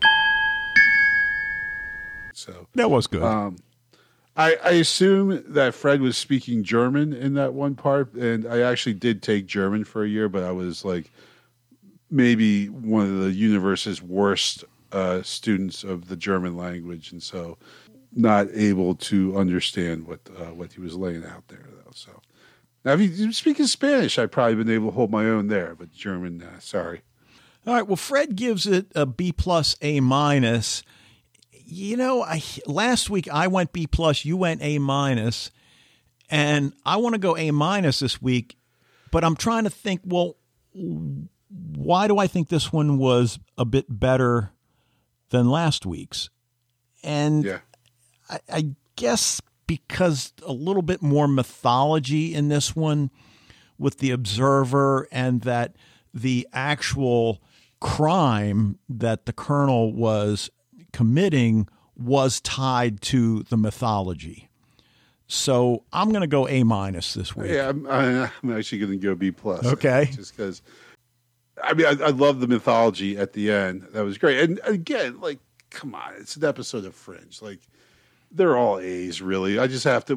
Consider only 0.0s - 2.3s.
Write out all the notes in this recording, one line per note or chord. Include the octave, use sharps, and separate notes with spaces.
A5 G#6 G7
G#6 A6 C#7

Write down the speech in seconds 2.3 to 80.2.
So That was good. um, I, I assume that Fred was speaking German in that one part, and I actually did take German for a year, but I was like maybe one of the universe's worst uh, students of the German language, and so not able to understand what uh, what he was laying out there. Though, so now if you speaking Spanish, I'd probably been able to hold my own there, but German, uh, sorry. All right. Well, Fred gives it a B plus, A minus. You know, I last week I went B plus, you went A minus, and I want to go A minus this week, but I'm trying to think. Well, why do I think this one was a bit better than last week's? And Yeah, I, I guess because a little bit more mythology in this one with the observer and that the actual crime that the colonel was committing was tied to the mythology. So I'm going to go A minus this week. yeah, I'm, I'm actually going to go B plus. Okay. just because. I mean, I, I love the mythology at the end. That was great. And again, like, come on, it's an episode of Fringe. Like, they're all A's, really. I just have to.